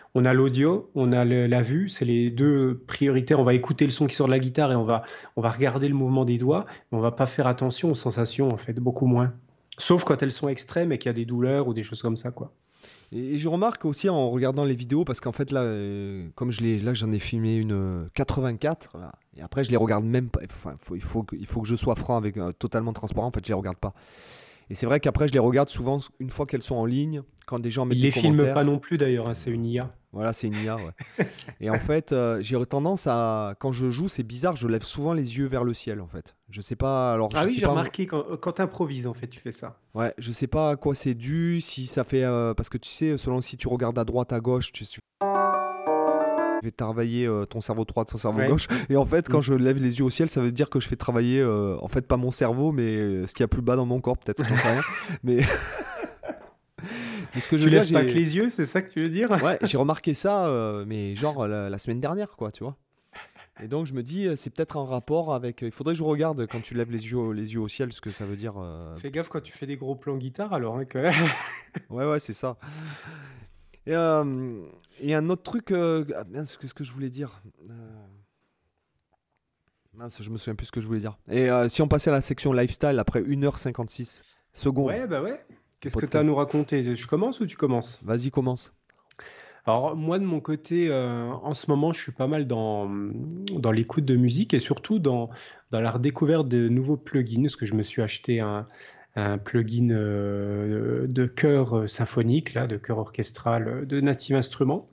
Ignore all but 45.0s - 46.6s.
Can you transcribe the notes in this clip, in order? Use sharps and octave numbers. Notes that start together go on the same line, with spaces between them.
G3
F#4
D5
D#3
D4
A4
E4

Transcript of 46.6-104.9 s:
fais travailler euh, ton cerveau droit son cerveau Ouais. gauche. Et en fait, quand Mm. je lève les yeux au ciel, ça veut dire que je fais travailler, en fait, pas mon cerveau, mais ce qu'il y a plus bas dans mon corps, peut-être, j'en sais rien. Mais. Mais ce que je Tu veux lèves pas que les yeux, c'est ça que tu veux dire Ouais, j'ai remarqué ça, euh, mais genre la, la semaine dernière, quoi, tu vois. Et donc je me dis, euh, c'est peut-être un rapport avec. Il faudrait que je regarde quand tu lèves les yeux, au- les yeux au ciel, ce que ça veut dire. euh, Fais gaffe quand tu fais des gros plans guitare, alors. hein, que... Ouais, ouais, c'est ça. Et, euh, et un autre truc, euh, ah, mince, qu'est-ce que je voulais dire Euh, Mince, je me souviens plus ce que je voulais dire. Et euh, si on passait à la section lifestyle après 1h56 secondes, ouais, bah ouais. Qu'est-ce que tu as à nous raconter? Je commence ou tu commences? Vas-y, commence. Alors moi de mon côté, euh, en ce moment, je suis pas mal dans, dans l'écoute de musique et surtout dans, dans la redécouverte de nouveaux plugins, parce que je me suis acheté un, un plugin euh, de chœur euh, symphonique, là, de chœur orchestral euh, de Native Instruments,